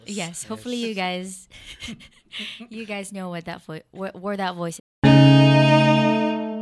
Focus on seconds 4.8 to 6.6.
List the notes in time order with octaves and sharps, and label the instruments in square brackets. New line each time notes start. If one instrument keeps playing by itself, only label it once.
[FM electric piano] C#3 [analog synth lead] A3 [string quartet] D#4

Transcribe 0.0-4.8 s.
Yes, hopefully you guys you guys know what that vo- wh- where that voice